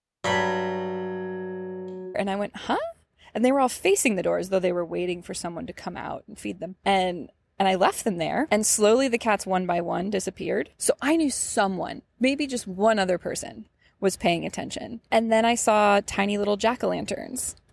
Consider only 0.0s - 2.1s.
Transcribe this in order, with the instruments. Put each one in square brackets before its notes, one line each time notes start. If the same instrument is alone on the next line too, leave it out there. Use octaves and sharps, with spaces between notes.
[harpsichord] G2 B5 [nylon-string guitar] F#3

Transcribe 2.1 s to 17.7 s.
And I went, huh? And they were all facing the door as though they were waiting for someone to come out and feed them. And and I left them there and slowly the cats one by one disappeared. So I knew someone, maybe just one other person was paying attention. And then I saw tiny little jack-o'-lanterns